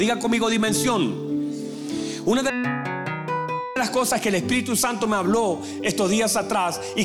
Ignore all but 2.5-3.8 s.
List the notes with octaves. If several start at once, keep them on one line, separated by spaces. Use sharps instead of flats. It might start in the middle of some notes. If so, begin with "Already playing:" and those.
Already playing: B3
C#3
F#3
D#3
B4
B4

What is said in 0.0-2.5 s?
diga conmigo dimensión. Una de